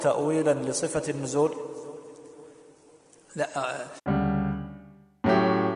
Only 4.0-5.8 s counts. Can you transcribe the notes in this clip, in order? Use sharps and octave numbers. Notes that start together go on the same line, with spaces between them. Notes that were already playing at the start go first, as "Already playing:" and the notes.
D2 C#3 G3
A2 F#3 A3 C#4 G4